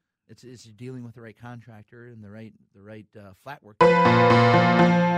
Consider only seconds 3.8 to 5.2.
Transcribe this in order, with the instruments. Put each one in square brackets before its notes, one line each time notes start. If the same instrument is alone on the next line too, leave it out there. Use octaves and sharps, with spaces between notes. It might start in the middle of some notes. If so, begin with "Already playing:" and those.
[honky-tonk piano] F3 B4
A#2
A#2
F3
F3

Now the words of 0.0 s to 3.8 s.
it's it's dealing with the right contractor and the right the right uh, flat work